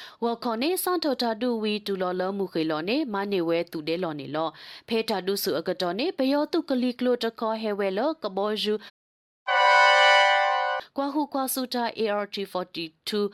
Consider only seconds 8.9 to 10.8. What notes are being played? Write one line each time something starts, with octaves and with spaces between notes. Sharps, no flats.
C5 D5 F#5 G5 B5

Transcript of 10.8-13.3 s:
ကွာဟုကွာဆူတာ ART42